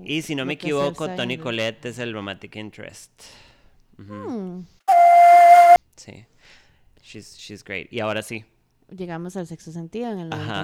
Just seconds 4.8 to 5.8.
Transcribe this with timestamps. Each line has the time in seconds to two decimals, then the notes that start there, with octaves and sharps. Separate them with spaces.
4.88 G5
4.92 F5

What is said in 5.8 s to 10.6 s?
Sí. She's, she's great. Y ahora sí. Llegamos al sexto sentido en el Ajá.